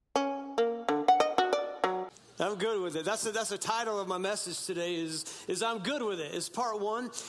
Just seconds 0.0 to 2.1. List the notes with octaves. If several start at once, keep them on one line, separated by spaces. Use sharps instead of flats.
C#4
A#3
D3
F#5
D#5
F#4
D5
F#3